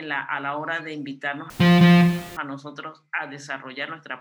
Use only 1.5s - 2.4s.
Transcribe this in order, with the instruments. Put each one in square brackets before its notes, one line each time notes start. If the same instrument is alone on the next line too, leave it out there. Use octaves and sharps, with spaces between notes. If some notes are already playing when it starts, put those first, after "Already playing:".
[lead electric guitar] F3
F3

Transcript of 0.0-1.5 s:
en la, a la hora de invitarnos